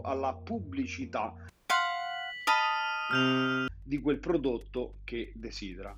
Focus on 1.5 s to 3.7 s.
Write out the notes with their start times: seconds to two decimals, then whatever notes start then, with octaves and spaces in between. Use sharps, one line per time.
1.70 F5 F#5 C6 B6 F#7
2.47 D#5 A5 B5 D#6 F6 D#7
3.11 C3 F6 G6 F7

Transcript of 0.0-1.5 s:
alla pubblicità